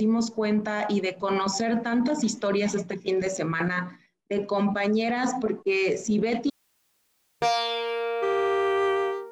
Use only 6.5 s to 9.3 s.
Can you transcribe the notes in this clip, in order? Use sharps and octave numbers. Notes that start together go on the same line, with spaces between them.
A#3
G4